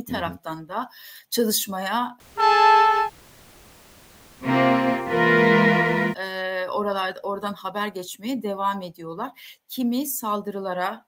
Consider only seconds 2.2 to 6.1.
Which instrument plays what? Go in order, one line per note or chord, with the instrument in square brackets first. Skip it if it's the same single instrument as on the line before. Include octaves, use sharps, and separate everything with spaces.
[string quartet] G#4 G#5 A5 [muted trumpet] A4
[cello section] C3 A#3 C4 F4
E3 G#3 A#3 F4 A#4 B4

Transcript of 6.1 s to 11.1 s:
e, oralarda oradan haber geçmeye devam ediyorlar. Kimi saldırılara,